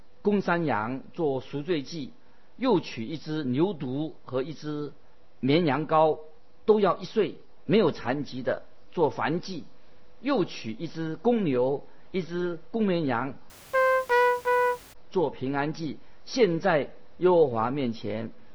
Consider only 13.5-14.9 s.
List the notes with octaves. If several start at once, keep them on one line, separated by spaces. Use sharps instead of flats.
C5
B4
B4